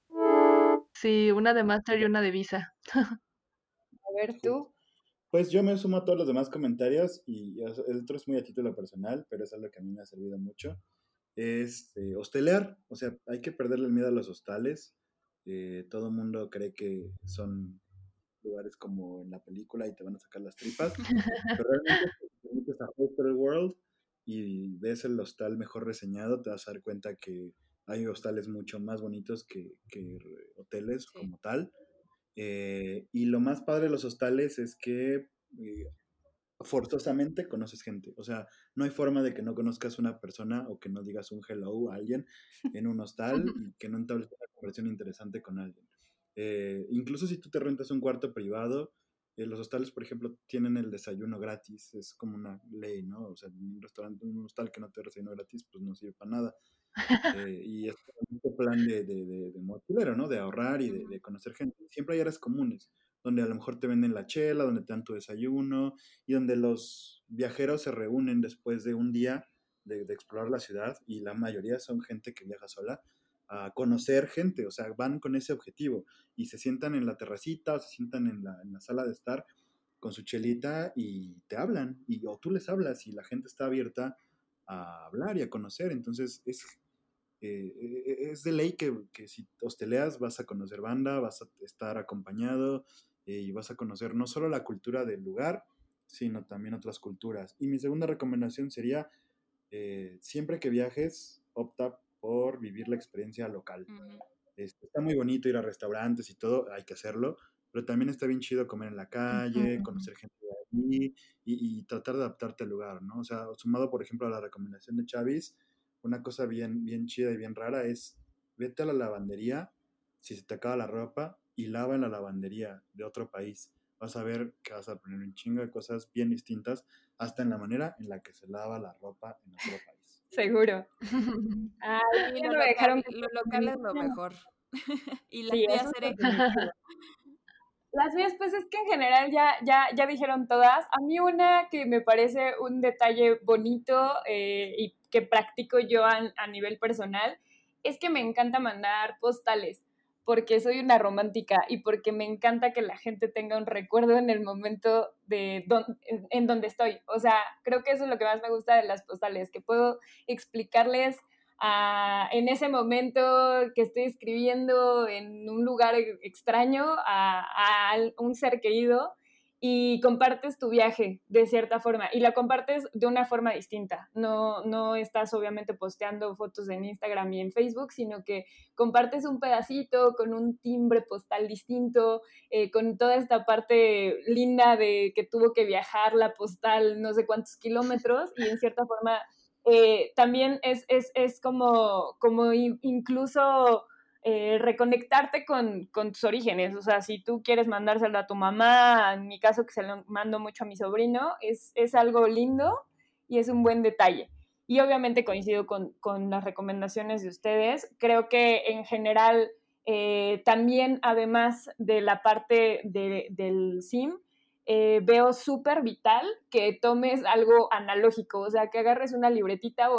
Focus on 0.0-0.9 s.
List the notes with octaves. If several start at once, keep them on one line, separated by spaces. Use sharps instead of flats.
D4 E4 G#4 A4